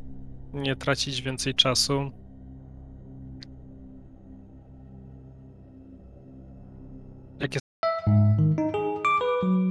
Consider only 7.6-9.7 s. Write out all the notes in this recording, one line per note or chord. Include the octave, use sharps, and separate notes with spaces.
E5
G#2
D#3
D#4
G#4
D6
B4
F#3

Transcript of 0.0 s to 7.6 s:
nie tracić więcej czasu. Jakie